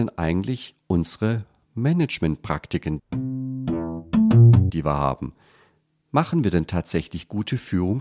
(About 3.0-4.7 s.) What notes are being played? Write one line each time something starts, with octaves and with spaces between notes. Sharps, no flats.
C3
E2
A3
A#2
F#2